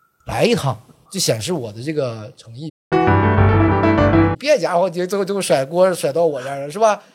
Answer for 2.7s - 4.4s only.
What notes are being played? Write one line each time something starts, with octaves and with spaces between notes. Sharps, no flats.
E3 F#4
G2
A3
G1 G4
A4
E3
E4
G2 G4
A3 E4
G1 D4
E3 E4